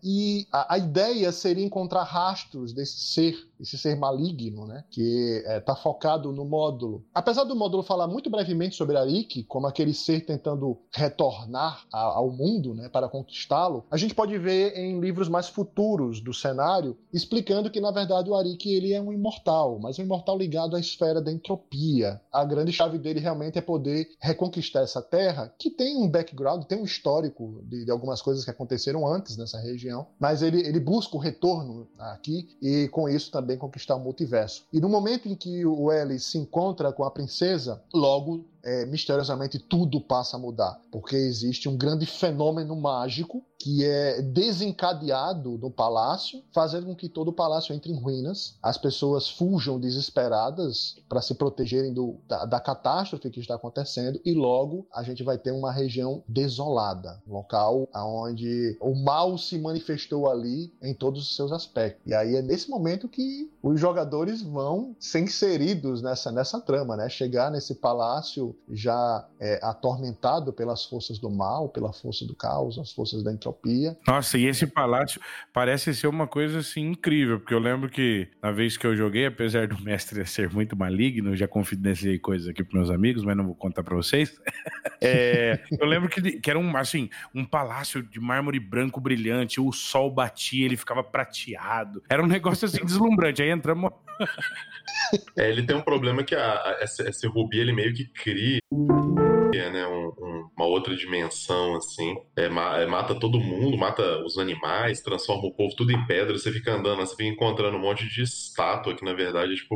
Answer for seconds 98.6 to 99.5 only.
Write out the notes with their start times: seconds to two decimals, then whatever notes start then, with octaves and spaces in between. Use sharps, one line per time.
98.72 D3
98.89 D3 F4
99.07 F3
99.17 A4
99.26 A#3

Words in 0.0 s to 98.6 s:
E a, a, ideia seria encontrar rastros desse ser, esse ser maligno, né? Que está é, focado no módulo. Apesar do módulo falar muito brevemente sobre Arik, como aquele ser tentando retornar a, ao mundo, né? Para conquistá-lo, a gente pode vê em livros mais futuros do cenário, explicando que, na verdade, o Arik ele é um imortal, mas um imortal ligado à esfera da entropia. A grande chave dele realmente é poder reconquistar essa terra, que tem um background, tem um histórico de, de algumas coisas que aconteceram antes nessa região, mas ele, ele busca o retorno aqui e, com isso, também conquistar o multiverso. E no momento em que o Ellie se encontra com a princesa, logo é, misteriosamente tudo passa a mudar, porque existe um grande fenômeno mágico que é desencadeado no palácio, fazendo com que todo o palácio entre em ruínas, as pessoas fujam desesperadas para se protegerem do, da, da, catástrofe que está acontecendo, e logo a gente vai ter uma região desolada, um local onde o mal se manifestou ali em todos os seus aspectos. E aí é nesse momento que os jogadores vão ser inseridos nessa, nessa trama, né? Chegar nesse palácio já é, atormentado pelas forças do mal, pela força do caos, as forças da entropia. Nossa, e esse palácio parece ser uma coisa assim incrível, porque eu lembro que na vez que eu joguei, apesar do mestre ser muito maligno, já confidenciei coisas aqui para meus amigos, mas não vou contar para vocês. É, eu lembro que, que era um assim, um palácio de mármore branco brilhante, o sol batia, ele ficava prateado. Era um negócio assim deslumbrante. Aí entramos É, ele tem um problema que a, a, esse, esse, rubi ele meio que cria,